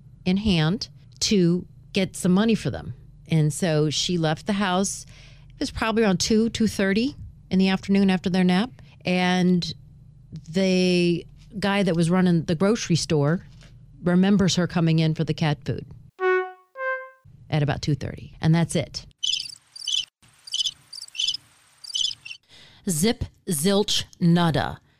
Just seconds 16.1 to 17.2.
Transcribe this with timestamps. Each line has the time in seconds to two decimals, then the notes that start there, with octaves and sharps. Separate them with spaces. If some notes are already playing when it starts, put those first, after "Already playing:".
16.21 F#4
16.78 C5